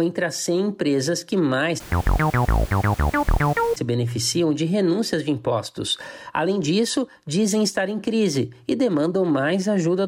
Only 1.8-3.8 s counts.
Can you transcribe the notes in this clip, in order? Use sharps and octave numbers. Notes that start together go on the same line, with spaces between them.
F2
F#1
D#3
B2
A1
G2
G#2
D2
D4
D#1
D3
A#4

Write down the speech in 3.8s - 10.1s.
se beneficiam de renúncias de impostos. Além disso, dizem estar em crise e demandam mais ajuda